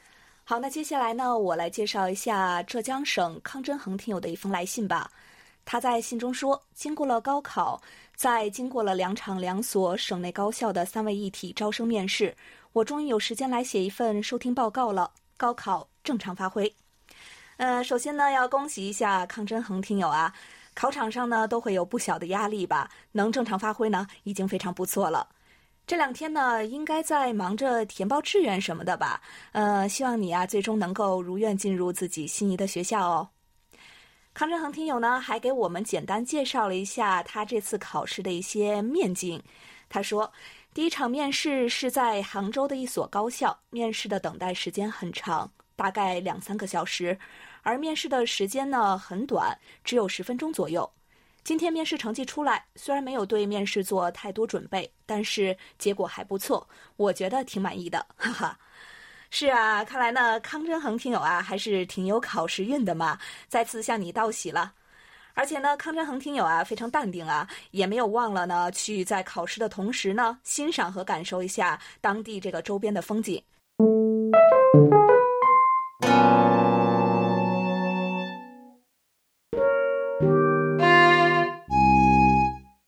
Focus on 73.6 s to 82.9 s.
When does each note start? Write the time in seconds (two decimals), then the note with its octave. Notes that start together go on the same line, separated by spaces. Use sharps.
73.80 A3
74.34 E5
74.52 C5
74.74 D3
74.92 G#4
75.09 B4
75.42 C6
76.02 A#2 F#3 B3 C#4 A5
79.53 A#4 C#5
80.20 D#3 B3 G4
80.80 F4
81.70 C2 G#5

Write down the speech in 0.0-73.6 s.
好，那接下来呢，我来介绍一下浙江省康真恒听友的一封来信吧。他在信中说：“经过了高考，在经过了两场两所省内高校的三位一体招生面试，我终于有时间来写一份收听报告了。高考正常发挥。呃，首先呢，要恭喜一下康真恒听友啊，考场上呢都会有不小的压力吧，能正常发挥呢，已经非常不错了。这两天呢，应该在忙着填报志愿什么的吧？呃，希望你啊，最终能够如愿进入自己心仪的学校哦。”康振恒听友呢，还给我们简单介绍了一下他这次考试的一些面景。他说，第一场面试是在杭州的一所高校，面试的等待时间很长，大概两三个小时，而面试的时间呢很短，只有十分钟左右。今天面试成绩出来，虽然没有对面试做太多准备，但是结果还不错，我觉得挺满意的，哈哈。是啊，看来呢，康真恒听友啊，还是挺有考试运的嘛。再次向你道喜了。而且呢，康真恒听友啊，非常淡定啊，也没有忘了呢，去在考试的同时呢，欣赏和感受一下当地这个周边的风景。